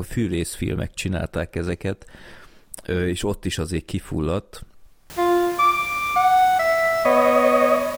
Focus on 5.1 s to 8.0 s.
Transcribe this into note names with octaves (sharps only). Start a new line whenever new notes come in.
F4
D6
F#5
E5
B3 C#5 D#5